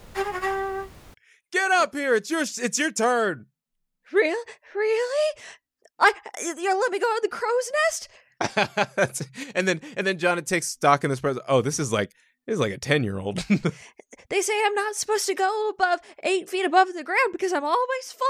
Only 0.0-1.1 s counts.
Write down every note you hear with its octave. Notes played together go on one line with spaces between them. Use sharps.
G4
G#4
F#4
G4